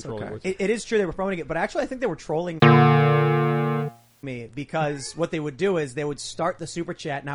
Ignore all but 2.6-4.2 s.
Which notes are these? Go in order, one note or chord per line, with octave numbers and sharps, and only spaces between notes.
A#2 D3